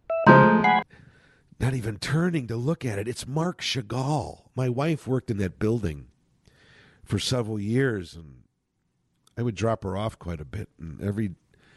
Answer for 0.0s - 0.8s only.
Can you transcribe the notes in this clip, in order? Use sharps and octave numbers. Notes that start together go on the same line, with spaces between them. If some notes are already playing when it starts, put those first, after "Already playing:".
E5
C#3 F3 G#3 A#5 C6 G6
A3
F#5 G#5 B5 C7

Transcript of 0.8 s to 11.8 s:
not even turning to look at it. It's Marc Chagall. My wife worked in that building for several years, and I would drop her off quite a bit. And every